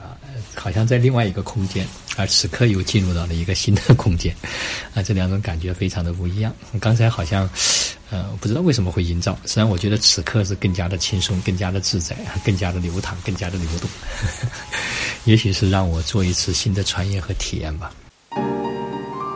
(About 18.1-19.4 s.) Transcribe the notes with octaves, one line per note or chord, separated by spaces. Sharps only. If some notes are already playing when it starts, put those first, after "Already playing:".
A#5
D2 C3 G3 A#3 G#5
A#5
A#5
C6
D6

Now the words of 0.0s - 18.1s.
好像在另外一个空间，而此刻又进入到了一个新的空间，啊，这两种感觉非常的不一样。刚才好像。呃，不知道为什么会营造。实际上，我觉得此刻是更加的轻松，更加的自在，更加的流淌，更加的流动。也许是让我做一次新的穿越和体验吧。